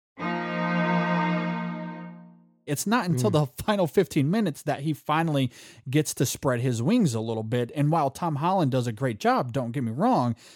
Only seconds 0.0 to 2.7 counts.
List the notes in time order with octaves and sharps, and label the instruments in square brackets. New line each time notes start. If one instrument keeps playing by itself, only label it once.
[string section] F3 A#3 D#4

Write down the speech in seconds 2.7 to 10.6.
It's not until hmm. the final 15 minutes that he finally gets to spread his wings a little bit. And while Tom Holland does a great job, don't get me wrong,